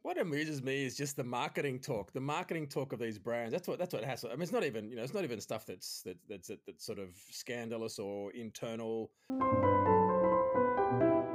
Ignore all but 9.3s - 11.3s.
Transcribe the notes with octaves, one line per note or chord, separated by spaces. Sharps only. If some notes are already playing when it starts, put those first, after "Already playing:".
Already playing: C4
C5 C6
G2
B4 B5
F#3 A4 A5
C5 C6
E4 B5
C5 C6
B3 B4 B5
G4 G5
B2
E4 E5